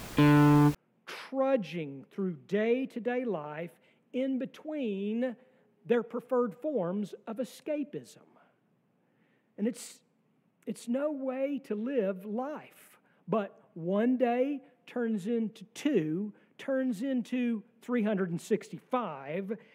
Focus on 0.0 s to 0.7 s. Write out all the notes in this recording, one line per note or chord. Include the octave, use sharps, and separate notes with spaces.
D3